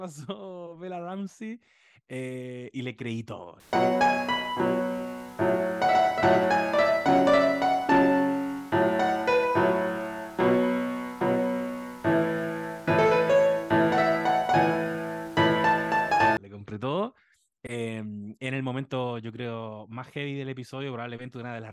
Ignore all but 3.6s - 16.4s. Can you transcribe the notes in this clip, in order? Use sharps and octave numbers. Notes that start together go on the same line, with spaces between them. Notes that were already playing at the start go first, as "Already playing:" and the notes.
B2 F#3 F#5
G#5
B5
B2 F#3
A2 F#3
F#5
E5
F#5
E5
A2 F#3 F#5
G#5
D5
E5
C#3 F#3 F#5
D5
E5
F#5
C#3 F#3 A5
A2 F#3
F#5
B4
A2 F#3
B2 F#3
B2 F#3
A2 E3
A2 E3 B4
A4
B4
C#5
A2 E3
F#5
E5
F#5
F#5
A2 E3 G#5
A2 E3 B5
A5
A5
G#5
A2 A5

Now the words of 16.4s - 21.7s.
le compré todo. Em, en el momento, yo creo, más heavy del episodio, probablemente una de las